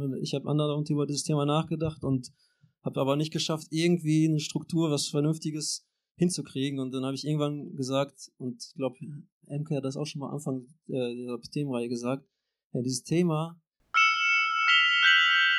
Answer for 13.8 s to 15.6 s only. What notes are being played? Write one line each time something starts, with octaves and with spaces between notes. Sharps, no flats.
E6 F6 C#7 E7
F6 B6 F7 G7
F#6 G6 B6 F#7